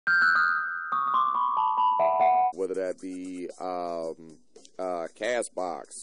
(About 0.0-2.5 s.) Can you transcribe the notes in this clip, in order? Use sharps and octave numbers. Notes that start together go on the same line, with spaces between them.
F6 G6
E6 F#6
D#6 F6
C#6 D#6
D#6
C6 D6
B5 C#6
A5 B5
A5 B5
E5 F#5
E5 F#5